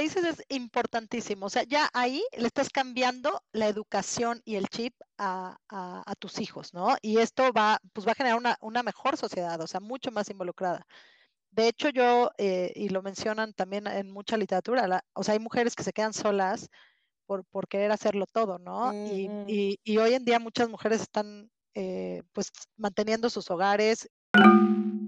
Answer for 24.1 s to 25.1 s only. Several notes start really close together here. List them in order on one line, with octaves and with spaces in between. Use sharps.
G#3 G4 A3 F4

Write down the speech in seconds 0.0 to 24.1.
dices es importantísimo. O sea, ya ahí le estás cambiando la educación y el chip a, tus hijos, ¿no? Y esto va, pues va a generar una, mejor sociedad, o sea, mucho más involucrada. De hecho, yo, eh, y lo mencionan también en mucha literatura, o sea, hay mujeres que se quedan solas por, por querer hacerlo todo, ¿no? y, y, hoy en día muchas mujeres están, eh, pues, manteniendo sus hogares